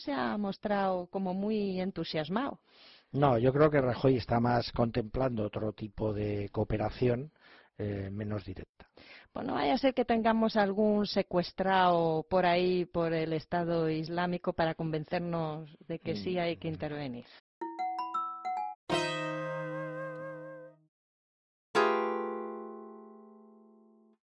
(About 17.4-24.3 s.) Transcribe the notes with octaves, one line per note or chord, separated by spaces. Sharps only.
E4
F#5
B5
E6
F#5
G#5
D#3 F3 D#4 F4 C5 D#5 E5
A3 F4 G4 G#4 B4